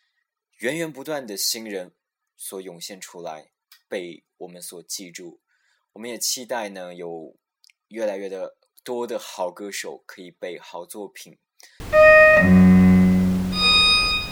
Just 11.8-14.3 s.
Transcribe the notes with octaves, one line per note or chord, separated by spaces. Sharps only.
D#5
F#2
D#6